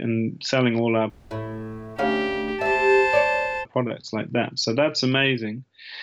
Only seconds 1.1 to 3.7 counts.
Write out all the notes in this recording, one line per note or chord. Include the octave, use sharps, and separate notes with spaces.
A2 E4
D2 C#4 G4 F5
G4 C5 E5 A5
C#5 D5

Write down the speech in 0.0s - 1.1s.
and selling all our